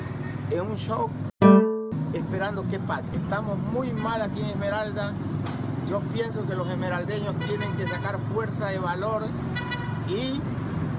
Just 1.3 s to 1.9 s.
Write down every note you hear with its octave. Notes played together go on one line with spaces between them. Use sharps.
G3 A3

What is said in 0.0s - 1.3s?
en un shock